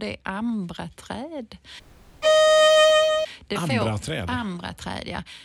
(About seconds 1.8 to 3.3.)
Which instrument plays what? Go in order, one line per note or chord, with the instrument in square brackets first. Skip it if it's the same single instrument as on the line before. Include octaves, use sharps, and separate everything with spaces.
[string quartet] D#5